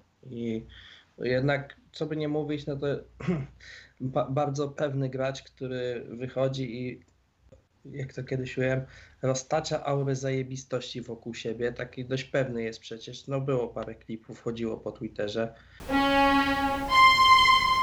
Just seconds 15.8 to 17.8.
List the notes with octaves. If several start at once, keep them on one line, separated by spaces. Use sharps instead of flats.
C#4
C6